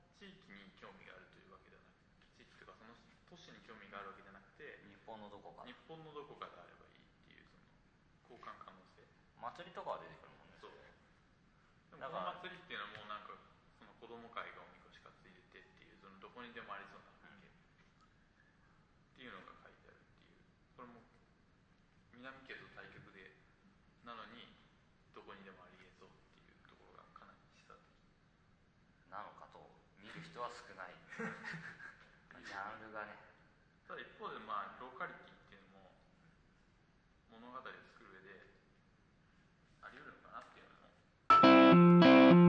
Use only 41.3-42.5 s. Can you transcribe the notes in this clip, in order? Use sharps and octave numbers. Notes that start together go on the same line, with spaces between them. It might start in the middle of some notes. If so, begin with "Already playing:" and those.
Already playing: E6
C4 E4
F3
C4 E4
F3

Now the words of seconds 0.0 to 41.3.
地域に興味があるというわけではなく地域とかその都市に興味があるわけじゃなくて日本のどこか。日本のどこかであればいいっていうその交換可能性。祭りとかは出てくるもんね。そう。でもだこの祭りっていうのはもうなんかその子供会がおみこし担いでてっていうそのどこにでもありそうな風景っていうのが書いてあるっていうこれも南家と対極でなのにどこにでもありえそうっていうところがかなり示唆的。なのかと見る人は少ない。ジャンルがねただ一方でまあローカリティっていうのも物語を作る上であり得るのかなっていうのも